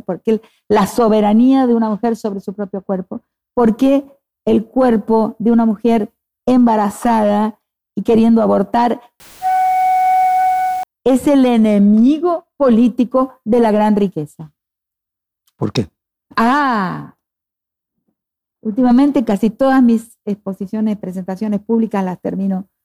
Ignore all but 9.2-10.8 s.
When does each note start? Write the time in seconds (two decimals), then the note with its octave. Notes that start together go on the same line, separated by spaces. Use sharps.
9.42 F#5